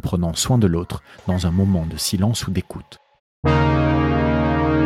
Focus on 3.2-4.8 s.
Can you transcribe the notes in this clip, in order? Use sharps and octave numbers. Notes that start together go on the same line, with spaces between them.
D#2 C#3 A#3 D#4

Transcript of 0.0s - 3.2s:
prenant soin de l'autre dans un moment de silence ou d'écoute.